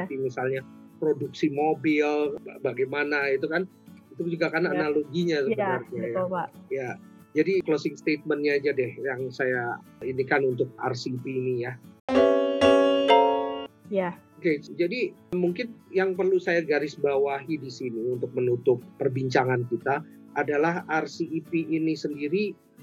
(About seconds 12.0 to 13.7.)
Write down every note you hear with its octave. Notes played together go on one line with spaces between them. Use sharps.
C4
C#4 G4 B4 E5
C#4 G4 B4 E5
A4 C5 F5 A#5